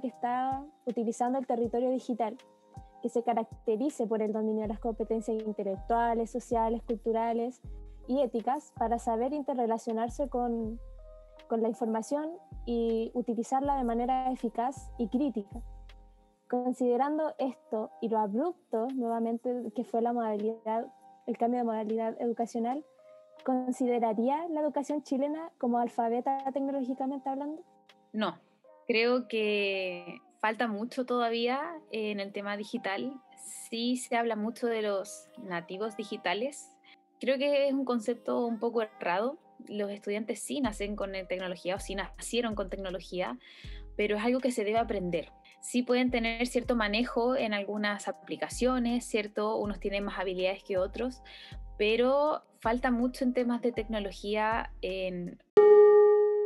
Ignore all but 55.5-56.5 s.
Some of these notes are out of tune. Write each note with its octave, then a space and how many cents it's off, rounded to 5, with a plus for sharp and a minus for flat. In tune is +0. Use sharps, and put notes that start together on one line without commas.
G#4 +5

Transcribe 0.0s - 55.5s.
que está utilizando el territorio digital, que se caracterice por el dominio de las competencias intelectuales, sociales, culturales y éticas para saber interrelacionarse con, con la información y utilizarla de manera eficaz y crítica. Considerando esto y lo abrupto nuevamente que fue la modalidad, el cambio de modalidad educacional, ¿consideraría la educación chilena como alfabeta tecnológicamente hablando? No, creo que falta mucho todavía en el tema digital. Sí se habla mucho de los nativos digitales. Creo que es un concepto un poco errado. Los estudiantes sí nacen con tecnología o sí nacieron con tecnología, pero es algo que se debe aprender. Sí pueden tener cierto manejo en algunas aplicaciones, ¿cierto? Unos tienen más habilidades que otros, pero falta mucho en temas de tecnología en,